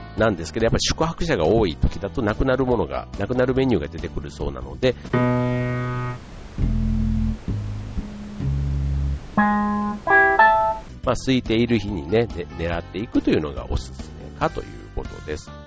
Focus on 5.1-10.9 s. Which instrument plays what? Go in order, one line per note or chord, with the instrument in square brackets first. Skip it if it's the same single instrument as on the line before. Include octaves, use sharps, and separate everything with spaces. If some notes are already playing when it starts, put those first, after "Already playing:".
[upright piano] B2
[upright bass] E1 A3
G#1
G#3
C#2 C#3
[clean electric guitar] G#3
E4 G4
E5 A5